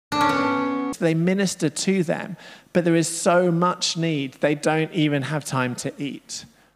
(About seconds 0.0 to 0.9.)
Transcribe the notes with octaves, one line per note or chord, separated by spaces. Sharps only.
D4
C#4
B3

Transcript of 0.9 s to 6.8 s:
So they minister to them. But there is so much need, they don't even have time to eat.